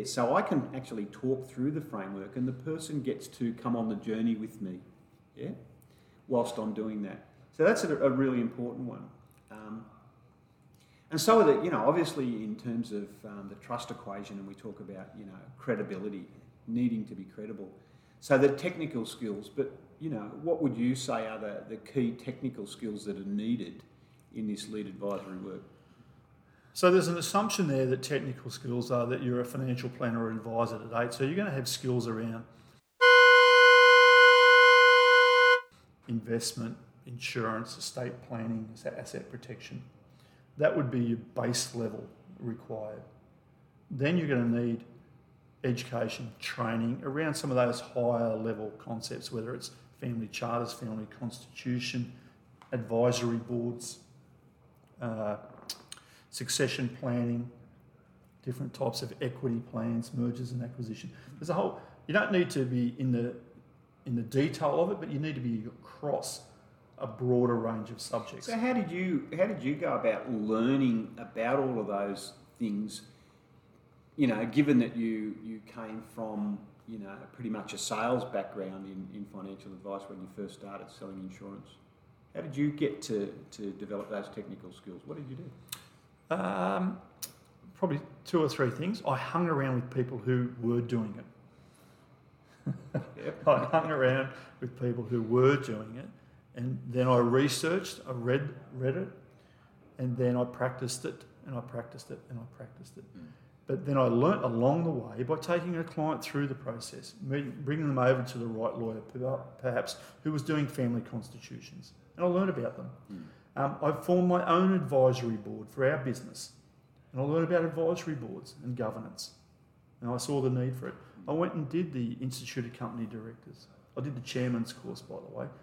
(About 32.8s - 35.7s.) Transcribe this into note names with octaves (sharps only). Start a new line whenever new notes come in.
B4 C6 F#6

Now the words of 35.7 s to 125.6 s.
investment, insurance, estate planning, asset protection. That would be your base level required. Then you're going to need education, training around some of those higher level concepts, whether it's family charters, family constitution, advisory boards, uh, succession planning, different types of equity plans, mergers and acquisition. There's a whole. You don't need to be in the in the detail of it, but you need to be across a broader range of subjects. So how did you how did you go about learning about all of those things? You know, given that you you came from you know pretty much a sales background in, in financial advice when you first started selling insurance, how did you get to, to develop those technical skills? What did you do? Um, probably two or three things. I hung around with people who were doing it. Yep. I hung around with people who were doing it, and then I researched, I read read it, and then I practiced it, and I practiced it, and I practiced it. Mm. But then I learnt along the way by taking a client through the process, bringing them over to the right lawyer, perhaps, who was doing family constitutions, and I learned about them. Mm. Um, I formed my own advisory board for our business, and I learned about advisory boards and governance, and I saw the need for it. Mm. I went and did the Institute of Company Directors. I did the chairman's course, by the way.